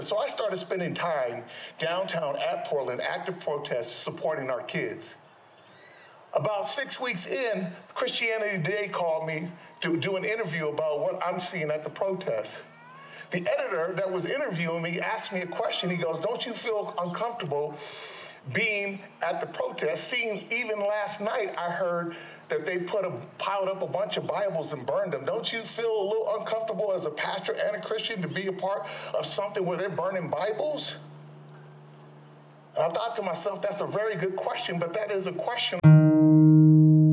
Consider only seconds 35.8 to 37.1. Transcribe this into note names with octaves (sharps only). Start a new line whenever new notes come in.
D#3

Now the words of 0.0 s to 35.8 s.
So I started spending time downtown at Portland, active protests, supporting our kids. About six weeks in, Christianity Today called me to do an interview about what I'm seeing at the protest. The editor that was interviewing me asked me a question. He goes, Don't you feel uncomfortable being at the protest? Seeing even last night, I heard that they put a piled up a bunch of Bibles and burned them. Don't you feel a little uncomfortable as a pastor and a Christian to be a part of something where they're burning Bibles? And I thought to myself, that's a very good question, but that is a question